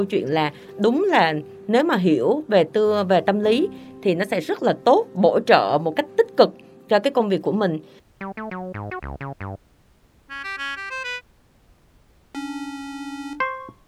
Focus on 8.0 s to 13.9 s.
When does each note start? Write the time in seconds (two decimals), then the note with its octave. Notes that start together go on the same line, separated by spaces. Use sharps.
8.21 G3
8.37 A3
8.51 F#3
8.74 G#2
8.91 F#4
9.03 C#2
9.21 C#3
9.41 G2
10.30 C#4
10.44 G4
10.58 C#4
10.76 G4
10.90 C5
11.04 B4
12.35 C#4 D4
13.40 C5 C#6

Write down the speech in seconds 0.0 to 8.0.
chuyện là đúng là nếu mà hiểu về tư về tâm lý thì nó sẽ rất là tốt bổ trợ một cách tích cực cho cái công việc của mình